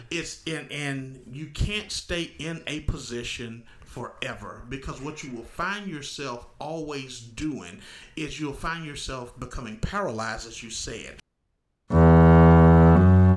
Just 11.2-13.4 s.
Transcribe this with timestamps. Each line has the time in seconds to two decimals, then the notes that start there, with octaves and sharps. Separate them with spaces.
11.92 E2
12.95 F#2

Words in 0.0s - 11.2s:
It's in, and you can't stay in a position forever because what you will find yourself always doing is you'll find yourself becoming paralyzed, as you said.